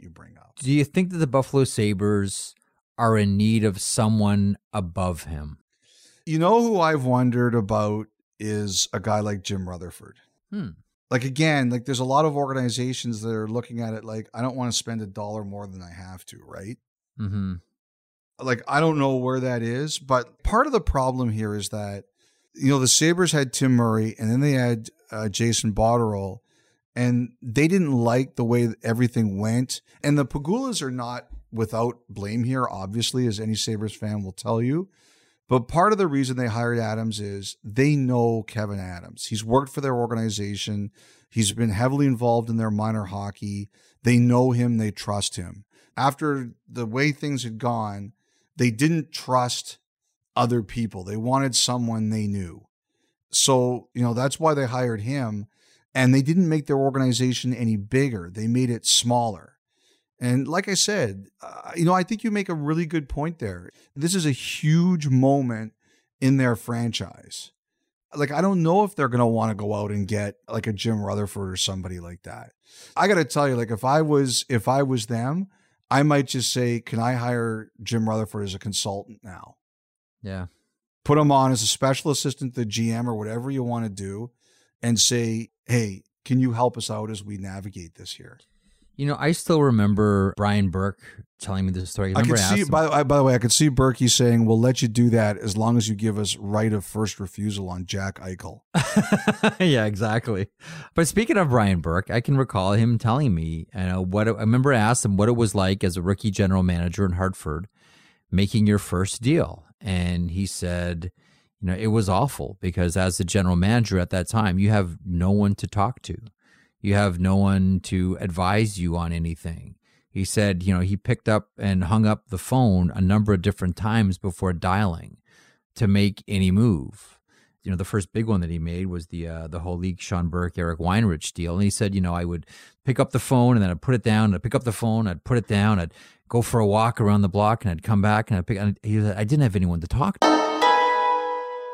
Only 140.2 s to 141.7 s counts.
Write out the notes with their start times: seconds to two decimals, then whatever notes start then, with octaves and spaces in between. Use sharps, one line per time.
140.22 D#4 A4
140.62 B4 G#5 B5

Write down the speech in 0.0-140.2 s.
you bring up. Do you think that the Buffalo Sabres are in need of someone above him? You know who I've wondered about is a guy like Jim Rutherford. Hmm. Like again, like there's a lot of organizations that are looking at it like I don't want to spend a dollar more than I have to, right? Mm-hmm. like I don't know where that is, but part of the problem here is that you know the Sabres had Tim Murray and then they had uh, Jason Botterill, and they didn't like the way that everything went. And the Pegulas are not without blame here, obviously, as any Sabres fan will tell you. But part of the reason they hired Adams is they know Kevyn Adams. He's worked for their organization. He's been heavily involved in their minor hockey. They know him. They trust him. After the way things had gone, they didn't trust other people. They wanted someone they knew. So, you know, that's why they hired him. And they didn't make their organization any bigger, they made it smaller. And like I said, uh, you know, I think you make a really good point there. This is a huge moment in their franchise. Like, I don't know if they're going to want to go out and get like a Jim Rutherford or somebody like that. I got to tell you, like, if I was, if I was them, I might just say, can I hire Jim Rutherford as a consultant now? Yeah. Put him on as a special assistant to the GM or whatever you want to do and say, hey, can you help us out as we navigate this here? You know, I still remember Brian Burke telling me this story. I Remember can see, him- by, the- by the way, I could see Berkey saying, we'll let you do that as long as you give us right of first refusal on Jack Eichel. yeah, exactly. But speaking of Brian Burke, I can recall him telling me, you know, what I remember I asked him what it was like as a rookie general manager in Hartford making your first deal. And he said, you know, it was awful because as the general manager at that time, you have no one to talk to. You have no one to advise you on anything. He said, you know, he picked up and hung up the phone a number of different times before dialing to make any move. You know, the first big one that he made was the uh, the whole league Sean Burke, Eric Weinrich deal. And he said, you know, I would pick up the phone and then I'd put it down. I'd pick up the phone, I'd put it down, I'd go for a walk around the block, and I'd come back and I'd pick. And he said, I didn't have anyone to talk